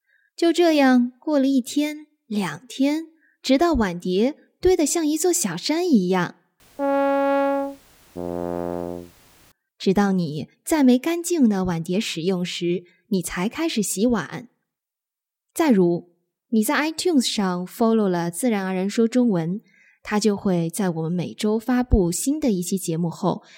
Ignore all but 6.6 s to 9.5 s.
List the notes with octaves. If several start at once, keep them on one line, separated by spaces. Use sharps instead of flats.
C#4
F2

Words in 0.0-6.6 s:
就这样过了一天、两天，直到碗碟堆得像一座小山一样，